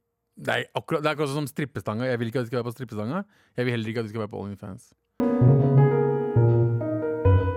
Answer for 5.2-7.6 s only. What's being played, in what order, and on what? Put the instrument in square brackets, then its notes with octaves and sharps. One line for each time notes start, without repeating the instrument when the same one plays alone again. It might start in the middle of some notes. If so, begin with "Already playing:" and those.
Already playing: [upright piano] A#3 B3 C#4
[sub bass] B2
[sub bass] C#3 [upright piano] A#3
[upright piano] B3
G#4
A#4
[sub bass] A#2 [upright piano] A#4
[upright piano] D#4
A#4
[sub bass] F#2 [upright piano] B4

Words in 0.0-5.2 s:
Det er akkurat, det er akkurat som strippestanga. Jeg vil ikke at de skal være på strippestanga. Jeg vil heller ikke at de skal være på OnlyFans.